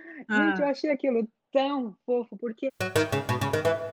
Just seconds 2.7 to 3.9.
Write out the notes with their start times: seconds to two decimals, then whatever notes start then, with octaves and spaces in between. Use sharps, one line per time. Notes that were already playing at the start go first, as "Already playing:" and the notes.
2.81 F#3
2.96 D#3
3.12 C#3
3.29 B2
3.41 C#3
3.53 D#3
3.65 E3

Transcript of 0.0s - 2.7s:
Ah. Gente, eu achei aquilo tão fofo, porque...